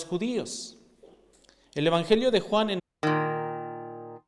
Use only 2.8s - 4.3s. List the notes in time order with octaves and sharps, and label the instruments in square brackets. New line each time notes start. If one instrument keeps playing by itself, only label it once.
[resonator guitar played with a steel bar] A#2 D#3